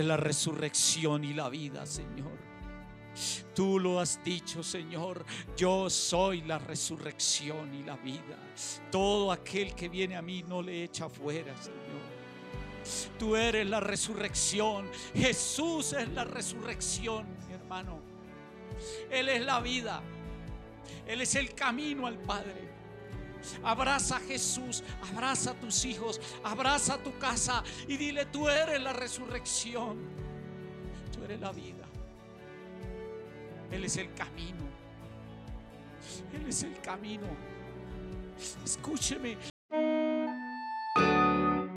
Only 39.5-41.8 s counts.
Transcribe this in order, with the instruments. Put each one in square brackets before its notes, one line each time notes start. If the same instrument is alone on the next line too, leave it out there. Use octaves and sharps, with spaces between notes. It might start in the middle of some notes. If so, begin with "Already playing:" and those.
[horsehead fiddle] B3 [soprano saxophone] D#4
[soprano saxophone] A5
[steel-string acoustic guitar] D2 B3 D4 [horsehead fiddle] F#3 [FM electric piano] D#6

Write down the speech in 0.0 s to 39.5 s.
la resurrección y la vida, Señor. Tú lo has dicho, Señor. Yo soy la resurrección y la vida. Todo aquel que viene a mí no le echa fuera, Señor. Tú eres la resurrección. Jesús es la resurrección, mi hermano. Él es la vida. Él es el camino al Padre. Abraza a Jesús, abraza a tus hijos, abraza a tu casa y dile, tú eres la resurrección, tú eres la vida. Él es el camino. Él es el camino. Escúcheme,